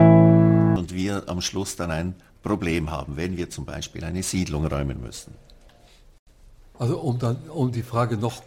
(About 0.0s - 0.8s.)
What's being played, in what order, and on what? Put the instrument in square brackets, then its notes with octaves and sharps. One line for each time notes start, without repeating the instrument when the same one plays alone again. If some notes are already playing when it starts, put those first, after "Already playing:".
Already playing: [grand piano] A1 A2 E3 E4 E5